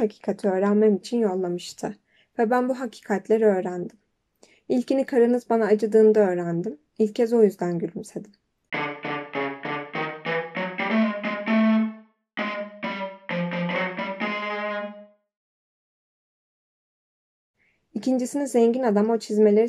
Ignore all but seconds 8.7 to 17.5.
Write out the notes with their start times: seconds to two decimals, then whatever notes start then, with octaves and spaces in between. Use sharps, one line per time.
8.74 D3
9.05 D3
9.35 C#3
9.65 D3
9.95 D#3
10.26 E3
10.57 F#3
10.79 G3
10.91 A3
11.02 G#3
11.25 G#3
11.48 A3
12.39 G#3
12.84 G3
13.31 F3
13.53 F3
13.70 F3
13.75 F#3
13.99 G3
14.21 G#3